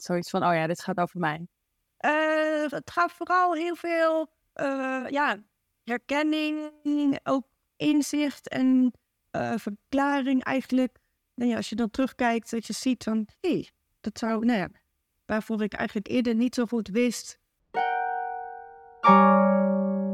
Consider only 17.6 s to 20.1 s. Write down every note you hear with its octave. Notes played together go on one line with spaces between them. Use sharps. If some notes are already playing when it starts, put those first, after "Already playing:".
A#4 F#5 G5
G3 C#5 G#5 A#5 D6 F6